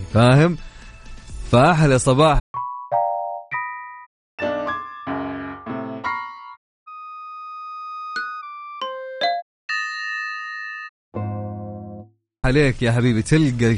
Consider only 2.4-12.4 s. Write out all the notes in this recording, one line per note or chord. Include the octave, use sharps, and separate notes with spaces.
B5 C#6
D5 F5 G5 A#5
B5 D#6 A#6 B6 D7
B1 D4 D5 A6 E7
C6 D6 G#6
C#2 F#2
A2 C3
A#5 B5 C#6 F6 A#6 C7
D#6
F#6
D6
C5 C6
D5 F5
D#6 A6 A#6 E7
F2 G#2 C5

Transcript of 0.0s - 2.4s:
فاهم؟ فاحلى صباح